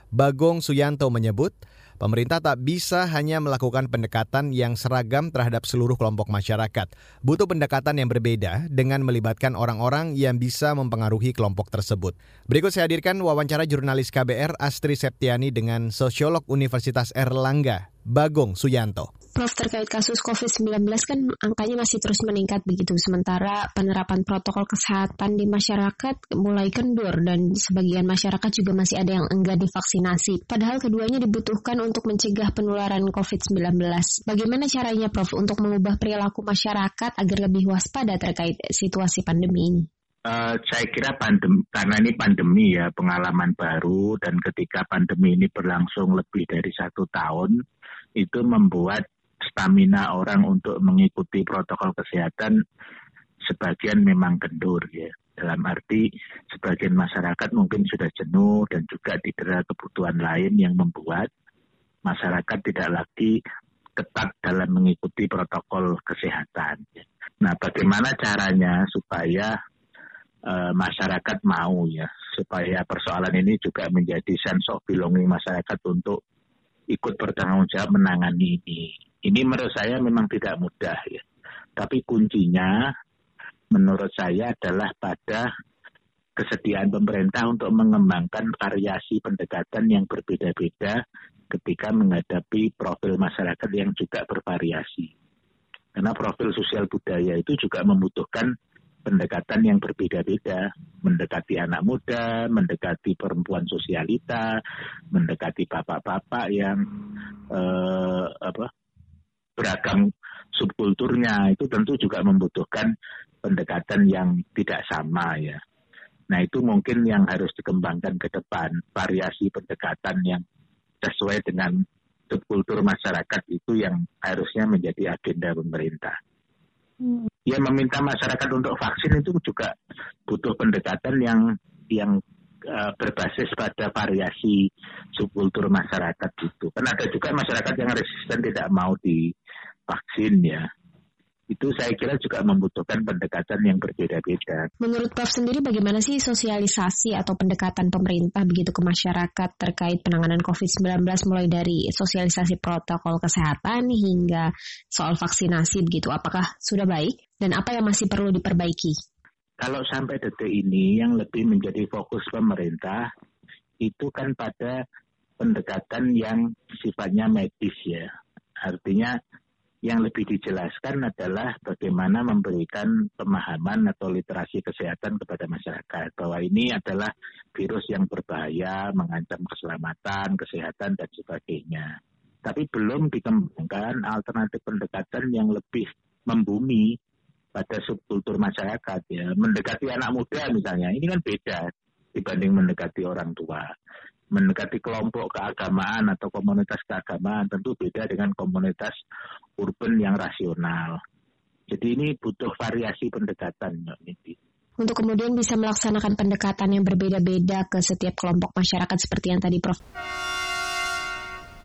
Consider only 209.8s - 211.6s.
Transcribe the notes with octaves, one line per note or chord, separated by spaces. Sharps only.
D#4 F#4 F5